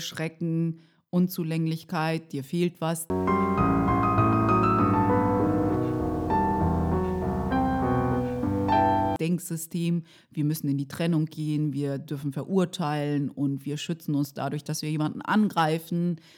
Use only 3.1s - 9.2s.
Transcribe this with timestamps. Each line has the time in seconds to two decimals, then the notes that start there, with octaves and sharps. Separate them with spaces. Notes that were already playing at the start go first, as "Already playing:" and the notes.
Already playing: F#2 F#3
3.27 G3 C6
3.58 A1 D#6
3.88 A1 C6
4.03 D#6
4.17 A2 D#6
4.33 D#6
4.48 F#3 D#6
4.63 E6
4.78 G2 D#6
4.94 A5
5.09 B3 B5
5.40 D#3
5.70 B2
5.99 E1
6.30 G3 A5
6.60 E2
6.91 F#3
7.22 C2
7.51 C4 G5
7.82 B2
8.12 B3
8.43 G2
8.68 A5
8.72 E4 G5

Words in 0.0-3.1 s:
Schrecken, Unzulänglichkeit, dir fehlt was,